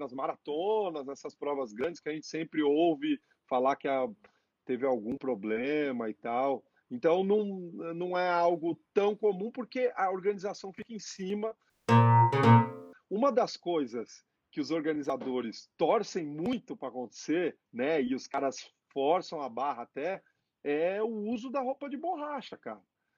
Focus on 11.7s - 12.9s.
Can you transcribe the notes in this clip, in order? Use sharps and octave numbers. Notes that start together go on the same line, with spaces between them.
A#2
C#3
A#2